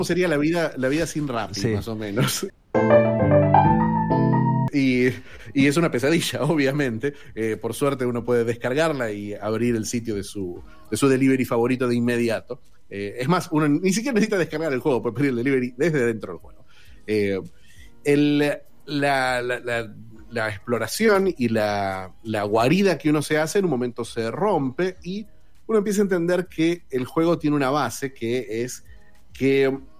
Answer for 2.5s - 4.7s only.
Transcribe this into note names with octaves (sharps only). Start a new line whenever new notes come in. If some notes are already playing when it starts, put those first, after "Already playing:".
A#2 A3 E4 A4 C5
D5
E5
G2 D3 G3 C5
D5
E5
G5
A1 A2 E3 A5
A#5
A5
C3 E3 A3 E4 A5
A#5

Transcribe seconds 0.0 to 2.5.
sería la vida, la vida sin rap, Sí. más o menos.